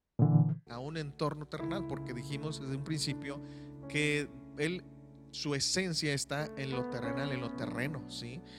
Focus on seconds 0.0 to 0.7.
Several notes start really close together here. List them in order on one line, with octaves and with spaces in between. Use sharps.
A#2 D3 E3